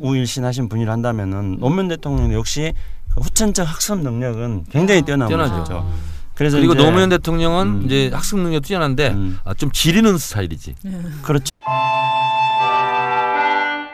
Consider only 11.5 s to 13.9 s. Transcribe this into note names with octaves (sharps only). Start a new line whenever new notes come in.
C3 E5 A5 C6
B2 G4
D4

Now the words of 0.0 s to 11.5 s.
우일신 하신 분이라 한다면은 노무현 대통령 역시 그 후천적 학습 능력은 굉장히 아. 뛰어난. 분이죠. 아. 그래서 그리고 이제 노무현 대통령은 음. 이제 학습 능력 뛰어난데 음. 아, 좀 지르는 스타일이지. 그렇죠.